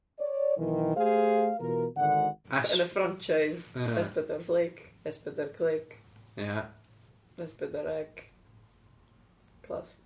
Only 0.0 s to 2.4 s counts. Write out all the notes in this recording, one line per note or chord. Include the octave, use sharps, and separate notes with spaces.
C#5 D5
B1 D#3 E3
A3 G4 G#4 C5 F5
B2 E3 F4 A#4
G#1 D3 F#5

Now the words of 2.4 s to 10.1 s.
As- Yn y franchise. Ie. Flick. Esbydor clic. Ia. Esbydor egg. Clas.